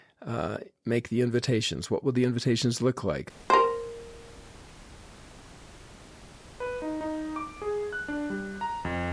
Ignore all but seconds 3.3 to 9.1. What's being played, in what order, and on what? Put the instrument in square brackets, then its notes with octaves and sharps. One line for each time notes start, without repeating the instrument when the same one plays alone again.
[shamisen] A#4 C5
[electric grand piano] B4
D#4
D#4
D6
G#4
F#6
D4
G3
A#5
F2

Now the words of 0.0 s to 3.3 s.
uh, make the invitations? What will the invitations look like?